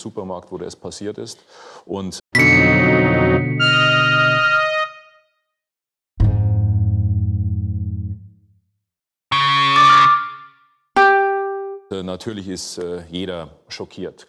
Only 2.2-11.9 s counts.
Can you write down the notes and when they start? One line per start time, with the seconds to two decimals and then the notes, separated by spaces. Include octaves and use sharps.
2.35 F2 B2 D3 F#3 D#4 B6 C#7
3.59 D#5 F6
6.20 F2 G#2
9.32 C#3
9.76 D6 A6
9.89 F6
10.96 G4